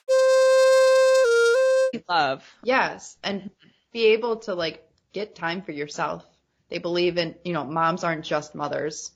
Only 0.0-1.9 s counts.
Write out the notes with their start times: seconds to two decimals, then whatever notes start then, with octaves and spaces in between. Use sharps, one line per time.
0.08 C5
1.24 A#4
1.55 C5